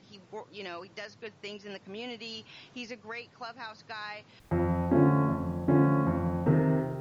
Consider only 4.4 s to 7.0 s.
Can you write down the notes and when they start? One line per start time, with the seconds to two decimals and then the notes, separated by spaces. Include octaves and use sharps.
4.51 F2
4.91 D3 F3 A3 C#4
5.29 F2
5.68 D3 F3 A3 C#4
6.07 F2
6.46 C3 D#3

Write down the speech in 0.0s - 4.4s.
He you know he does good things in the community. He's a great clubhouse guy.